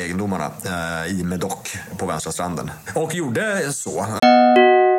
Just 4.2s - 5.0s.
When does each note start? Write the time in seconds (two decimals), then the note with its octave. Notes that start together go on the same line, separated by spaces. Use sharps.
4.22 B3 D#5 F#5
4.56 F#4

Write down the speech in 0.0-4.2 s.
egendomarna eh, i Medoc på vänstra stranden. Och gjorde så.